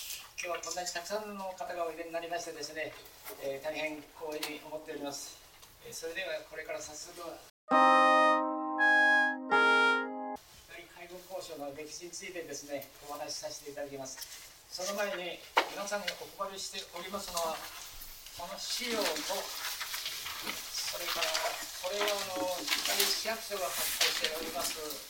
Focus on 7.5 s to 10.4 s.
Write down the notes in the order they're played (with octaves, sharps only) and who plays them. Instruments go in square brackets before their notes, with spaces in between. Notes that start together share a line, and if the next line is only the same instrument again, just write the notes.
[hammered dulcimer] C4 D#4 [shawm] D#5
[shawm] G#5
[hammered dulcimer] G#4 [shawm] A#4